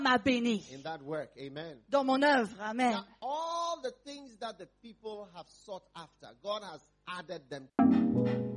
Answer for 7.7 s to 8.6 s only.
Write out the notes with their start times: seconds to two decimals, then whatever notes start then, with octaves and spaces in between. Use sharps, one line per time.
7.79 F#2 D#3 G3 A#3 C4
8.13 B2 G#3 B3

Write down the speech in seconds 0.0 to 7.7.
m'a béni in that work. Amen. dans mon œuvre. Amen. Now, all the things that the people have sought after, God has added them